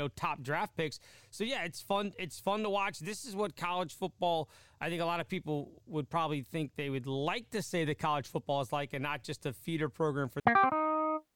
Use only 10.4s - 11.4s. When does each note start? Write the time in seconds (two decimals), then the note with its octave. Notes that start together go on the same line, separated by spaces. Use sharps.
10.47 A#3
10.55 G4
10.63 C4
10.72 D#4